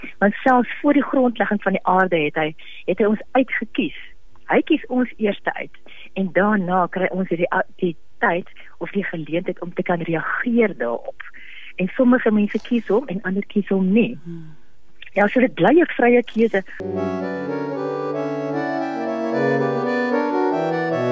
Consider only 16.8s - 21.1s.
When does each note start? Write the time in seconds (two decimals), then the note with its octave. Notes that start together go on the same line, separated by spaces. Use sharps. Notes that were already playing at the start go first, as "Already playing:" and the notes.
Already playing: G2 F#3
16.95 C#4 C#5 E5
17.22 B4 D5
17.35 D3
17.48 A#4 C#5
17.71 C#5
17.75 D3 G4 B4
18.14 C#4 C#5 E5
18.53 E4 D5 F#5
18.80 E5 G5
18.93 A#3
19.00 D5
19.06 C#5 E5
19.23 C#5
19.32 C#3 B4 D5
19.59 G4 B4
19.72 B3
19.85 B4 D5
20.12 D4 A#4 C#5
20.32 F#4 A#4
20.51 E3 E5 G5
20.71 D5 F#5
20.91 B2 C#5 E5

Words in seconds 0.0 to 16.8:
Want selfs voor die grondlegging van die aarde het hy het hy ons uitgekies. Hy kies ons eerste uit en daarna kry ons die die tyd of die geleentheid om te kan reageer daarop. En sommige mense kies hom en ander kies hom nie. Ja, so dit bly 'n vrye keuse